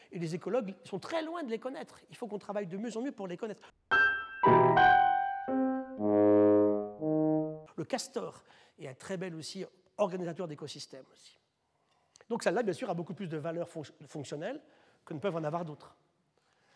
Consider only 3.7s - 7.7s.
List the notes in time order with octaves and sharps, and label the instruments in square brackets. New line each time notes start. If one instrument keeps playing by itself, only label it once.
[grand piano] E6 G6
B2 E3 G4 A#5 B5
F#5 G5 C6 F#6 G6
C4
[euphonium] G#2
D#3